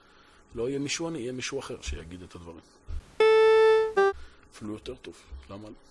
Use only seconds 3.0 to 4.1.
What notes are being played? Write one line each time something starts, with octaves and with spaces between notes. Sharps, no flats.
A4
G4